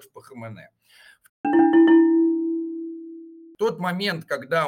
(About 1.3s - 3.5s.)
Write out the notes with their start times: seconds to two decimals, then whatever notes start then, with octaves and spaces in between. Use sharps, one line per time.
1.45 D4
1.53 E4
1.59 D4
1.73 E4
1.88 E4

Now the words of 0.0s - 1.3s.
в ПХМН. В